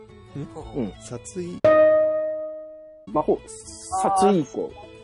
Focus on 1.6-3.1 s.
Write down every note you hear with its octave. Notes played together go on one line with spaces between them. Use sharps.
D#5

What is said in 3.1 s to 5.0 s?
魔法、殺意子。